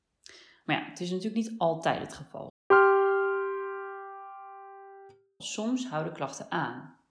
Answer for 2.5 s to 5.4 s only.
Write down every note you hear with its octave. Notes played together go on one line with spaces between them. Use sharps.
G4 C6 F6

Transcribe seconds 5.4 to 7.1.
Soms houden klachten aan.